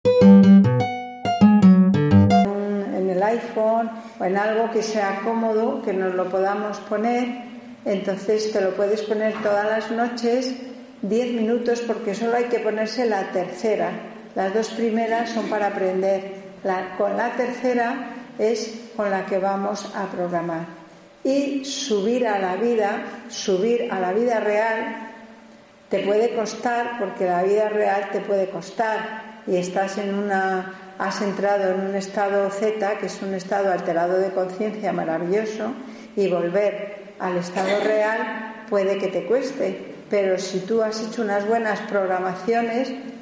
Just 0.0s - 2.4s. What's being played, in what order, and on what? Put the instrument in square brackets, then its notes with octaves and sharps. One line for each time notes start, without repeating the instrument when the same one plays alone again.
[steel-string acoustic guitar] B4
G3
G3
B2
F#5
F5
G#3
F#3
D3
G2
F5